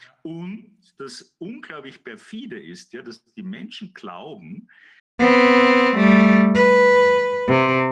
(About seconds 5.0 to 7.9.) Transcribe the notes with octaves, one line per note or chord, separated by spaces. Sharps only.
B3 C4
G3 A3
B4
C3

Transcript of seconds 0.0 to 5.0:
Und das unglaublich perfide ist ja, dass die Menschen glauben,